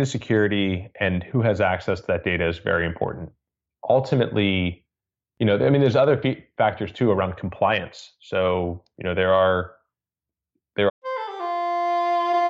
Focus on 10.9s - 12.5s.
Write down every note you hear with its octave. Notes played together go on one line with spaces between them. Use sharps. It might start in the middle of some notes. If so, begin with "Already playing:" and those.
C5
A4
G4
F4
F4